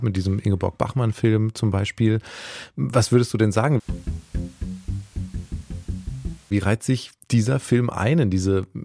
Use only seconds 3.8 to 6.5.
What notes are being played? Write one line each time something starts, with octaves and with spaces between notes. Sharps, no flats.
F2
E2
F2
F#2
G2
F#2
F2
E2
F2
F#2
C3
E3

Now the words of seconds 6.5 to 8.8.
Wie reiht sich dieser Film ein in diese